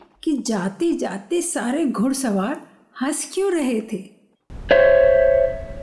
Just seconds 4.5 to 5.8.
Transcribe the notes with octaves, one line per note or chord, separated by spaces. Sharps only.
C5 C#5 E5